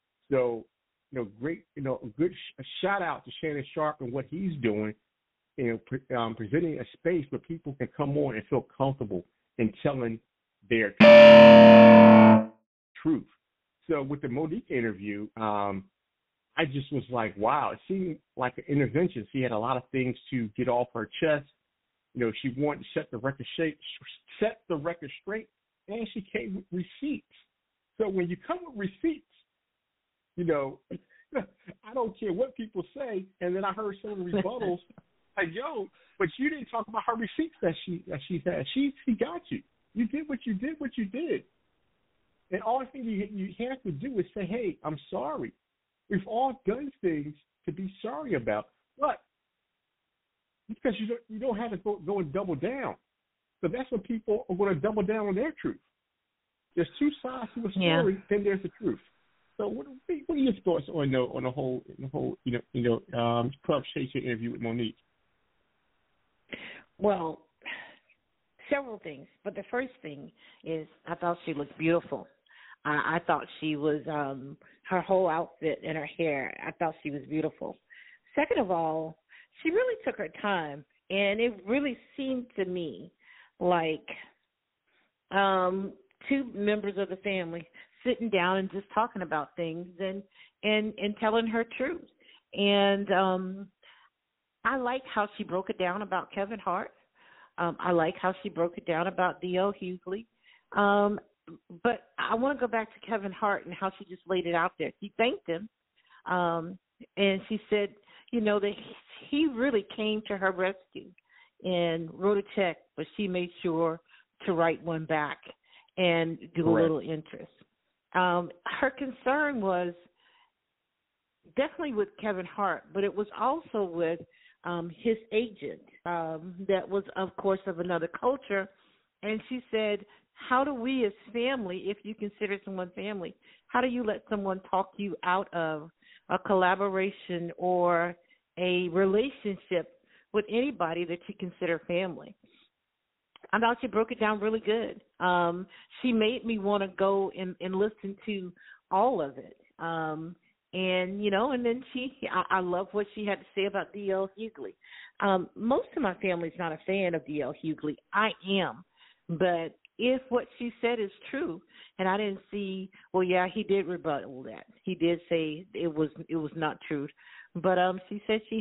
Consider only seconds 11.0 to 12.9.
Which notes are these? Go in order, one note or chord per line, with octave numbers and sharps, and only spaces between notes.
A2 D5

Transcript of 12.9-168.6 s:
truth. So with the Mo'Nique interview, um, I just was like, wow, it seemed like an intervention. She had a lot of things to get off her chest. You know, she wanted to set the record straight, set the record straight, and she came with receipts. So when you come with receipts, you know, I don't care what people say. And then I heard some of the rebuttals, like, yo, but you didn't talk about her receipts that she that she had. She she got you. You did what you did, what you did. And all thing you you have to do is say, hey, I'm sorry. We've all done things to be sorry about, but because you don't you don't have to go, go and double down. So that's when people are going to double down on their truth. There's two sides to a story, yeah. then there's the truth. So what, what are your thoughts on the on the whole the whole you know you know um, Club Shay Shay interview with Mo'Nique? Well, several things, but the first thing is I thought she looked beautiful. I, I thought she was um her whole outfit and her hair. I thought she was beautiful. Second of all, she really took her time, and it really seemed to me like um two members of the family sitting down and just talking about things and and and telling her truth. And um I like how she broke it down about Kevin Hart. Um, I like how she broke it down about D.L. Hughley. Um, but I want to go back to Kevin Hart and how she just laid it out there. She thanked him, um, and she said, you know, that he really came to her rescue and wrote a check, but she made sure to write one back and do Correct. a little interest. Um, her concern was definitely with Kevin Hart, but it was also with um, his agent um, that was, of course, of another culture. And she said, how do we as family, if you consider someone family, how do you let someone talk you out of a collaboration or a relationship with anybody that you consider family? I thought she broke it down really good. Um, she made me want to go and, and listen to all of it. Um, and you know, and then she, I, I love what she had to say about D.L. Hughley. Um, most of my family's not a fan of D.L. Hughley. I am, but if what she said is true, and I didn't see, well, yeah, he did rebut all that. He did say it was it was not true, but um, she said she